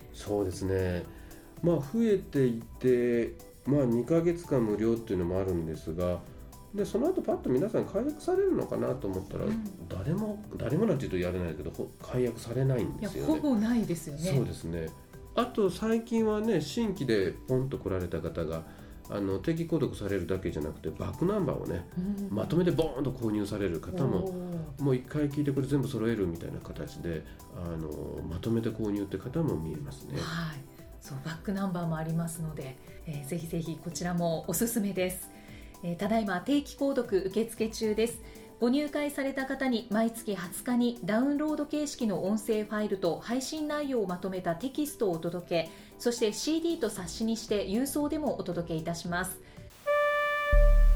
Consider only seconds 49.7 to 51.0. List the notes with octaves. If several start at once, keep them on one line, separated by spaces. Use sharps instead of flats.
D5
D1